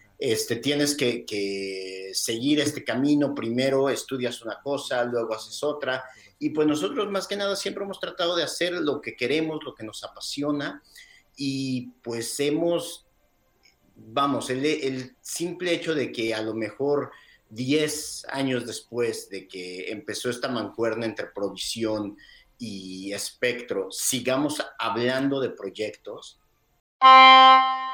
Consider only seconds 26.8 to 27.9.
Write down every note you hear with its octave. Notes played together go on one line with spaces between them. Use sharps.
G5 C6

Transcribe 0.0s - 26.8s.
este, tienes que, seguir este camino, primero estudias una cosa, luego haces otra, y pues nosotros más que nada siempre hemos tratado de hacer lo que queremos, lo que nos apasiona, y pues hemos, vamos, el simple hecho de que a lo mejor 10 años después de que empezó esta mancuerna entre provisión y espectro, sigamos hablando de proyectos,